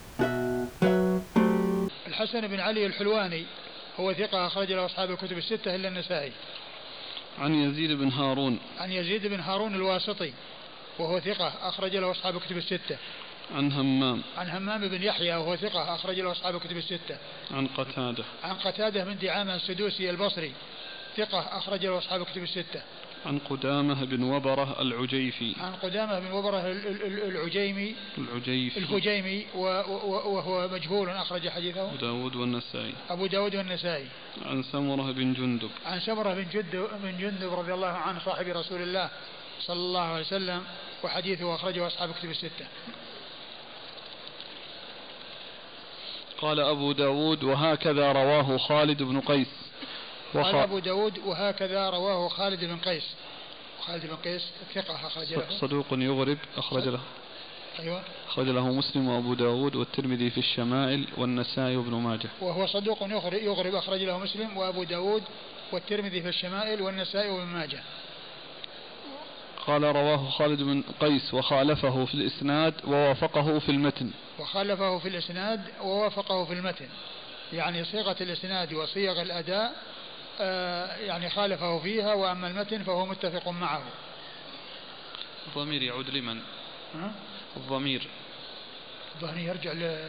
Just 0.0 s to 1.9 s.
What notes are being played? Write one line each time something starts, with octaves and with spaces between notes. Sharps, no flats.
B2 F#4 E5
F#3 B4 E5
F#3 G3 A3 C4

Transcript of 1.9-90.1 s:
الحسن بن علي الحلواني هو ثقة أخرج له أصحاب الكتب الستة إلا النسائي. عن يزيد بن هارون. عن يزيد بن هارون الواسطي وهو ثقة أخرج له أصحاب الكتب الستة. عن همام. عن همام بن يحيى وهو ثقة أخرج له أصحاب الكتب الستة. عن قتادة. عن قتادة بن دعامة السدوسي البصري ثقة أخرج له أصحاب الكتب الستة. عن قدامة بن وبرة العجيفي. عن قدامة بن وبرة العجيمي. العجيفي. الهجيمي وهو مجهول أخرج حديثه. أبو داود والنسائي. أبو داود والنسائي. عن سمرة بن جندب. عن سمرة بن جندب بن جندب رضي الله عنه صاحب رسول الله صلى الله عليه وسلم وحديثه أخرجه أصحاب كتب الستة. قال أبو داود وهكذا رواه خالد بن قيس. قال أبو داود وهكذا رواه خالد بن قيس. خالد بن قيس ثقة أخرج له. صدوق يغرب أخرج له. أيوة. أخرج له مسلم وأبو داود والترمذي في الشمائل والنسائي وابن ماجه. وهو صدوق يغرب أخرج له مسلم وأبو داود والترمذي في الشمائل والنسائي وابن ماجه. قال رواه خالد بن قيس وخالفه في الإسناد ووافقه في المتن. وخالفه في الإسناد ووافقه في المتن. يعني صيغة الإسناد وصيغ الأداء يعني خالفه فيها وأما المتن فهو متفق معه. الضمير يعود لمن؟ ها؟ الضمير. الضمير يرجع